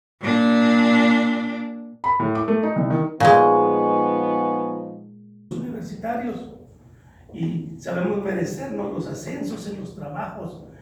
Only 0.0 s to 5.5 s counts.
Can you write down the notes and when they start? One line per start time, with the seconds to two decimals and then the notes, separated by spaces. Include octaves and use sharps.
0.21 A#2 D4
2.04 B5
2.20 A2
2.35 D6
2.48 A3
2.63 D#4
2.76 C2
2.90 D#3
3.20 A#2 F3 G#3 B3 D#4 G#5 C#6